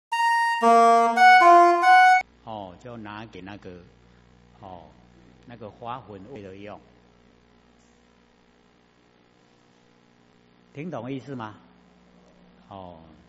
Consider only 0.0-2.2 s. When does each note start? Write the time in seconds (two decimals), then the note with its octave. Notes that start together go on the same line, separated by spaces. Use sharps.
0.12 A#5
0.62 A#3
1.17 F#5
1.41 F4
1.83 F#5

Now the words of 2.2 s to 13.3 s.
哦，就拿给那个哦那个花粉味的用，听懂意思吗？哦，